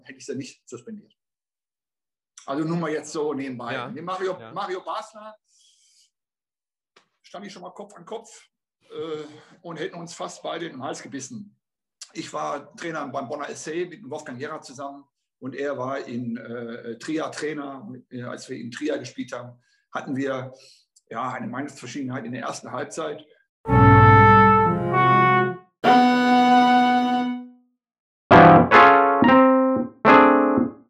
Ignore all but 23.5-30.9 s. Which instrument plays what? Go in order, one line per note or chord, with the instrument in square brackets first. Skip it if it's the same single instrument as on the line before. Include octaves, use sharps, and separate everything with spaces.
[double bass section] B1 G#2 C#4 [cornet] A4
[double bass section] G3
C3 F3 G#3
[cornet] F#4
[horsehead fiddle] B3 F#5
[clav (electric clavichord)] G2 B2 E3 F3 E4
C#4 F4 G#4 A4 B4 C#5
C4 A#5
A3 C4 D4 G#4